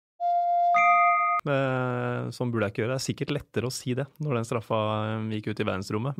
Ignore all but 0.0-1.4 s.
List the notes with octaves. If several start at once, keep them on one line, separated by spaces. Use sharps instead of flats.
F5
D#6 C7 D7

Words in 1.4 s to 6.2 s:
Eh, sånn burde jeg ikke gjøre. Det er sikkert lettere å si det når den straffa eh, gikk ut i verdensrommet.